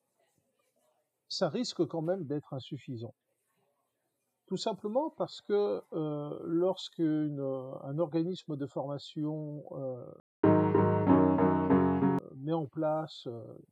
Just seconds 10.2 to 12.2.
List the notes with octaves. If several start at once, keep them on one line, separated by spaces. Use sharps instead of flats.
G#2 D#3 F#3
G#2 D#3 F#3
F#2 D#3 F#3 C#4
F#2 D#3 F#3
F#2 C#3 F#3
C#3 F#3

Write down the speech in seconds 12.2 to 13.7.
met en place euh,